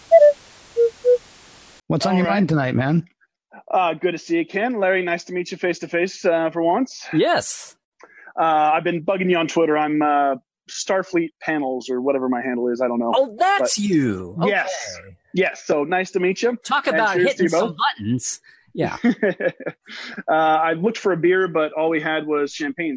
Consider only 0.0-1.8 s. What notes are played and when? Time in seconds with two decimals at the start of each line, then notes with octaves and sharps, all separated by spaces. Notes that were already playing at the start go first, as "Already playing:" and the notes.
0.12 E5
0.20 D5
0.77 A#4
1.05 B4